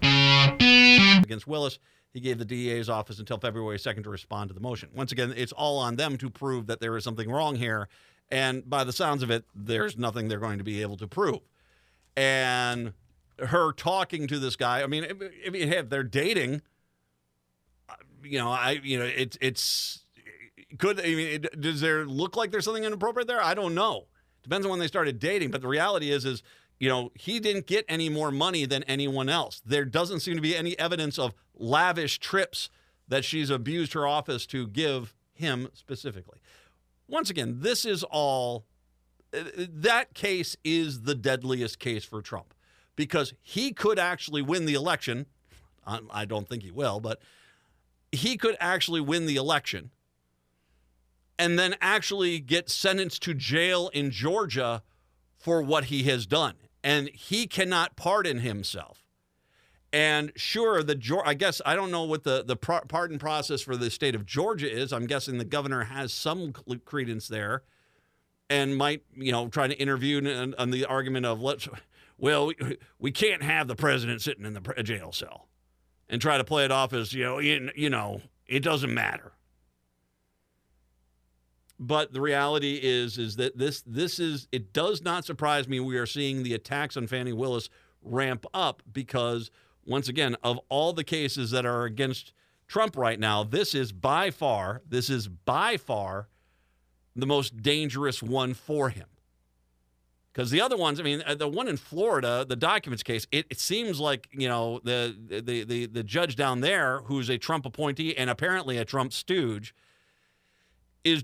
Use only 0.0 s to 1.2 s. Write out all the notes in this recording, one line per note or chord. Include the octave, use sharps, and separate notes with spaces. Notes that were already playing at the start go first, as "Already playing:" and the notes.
C#3
B3
G3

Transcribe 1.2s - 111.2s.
against Willis. He gave the DEA's office until February 2nd to respond to the motion. Once again, it's all on them to prove that there is something wrong here. And by the sounds of it, there's nothing they're going to be able to prove. And her talking to this guy. I mean, I mean, they're dating. You know, I you know it's it's could I mean it, does there look like there's something inappropriate there? I don't know. Depends on when they started dating, but the reality is is you know he didn't get any more money than anyone else. There doesn't seem to be any evidence of lavish trips that she's abused her office to give him specifically. Once again, this is all that case is the deadliest case for Trump because he could actually win the election. I don't think he will, but he could actually win the election and then actually get sentenced to jail in Georgia for what he has done. And he cannot pardon himself. And sure, the I guess I don't know what the the pardon process for the state of Georgia is. I'm guessing the governor has some credence there and might, you know, try to interview on, on the argument of let's, well, we, we can't have the president sitting in the jail cell and try to play it off as, you know, you, you know, it doesn't matter. But the reality is, is that this this is it does not surprise me. We are seeing the attacks on Fani Willis ramp up because once again, of all the cases that are against Trump right now, this is by far, this is by far the most dangerous one for him. Because the other ones, I mean, uh, the one in Florida, the documents case, it, it, seems like you know the, the the the judge down there, who's a Trump appointee and apparently a Trump stooge, is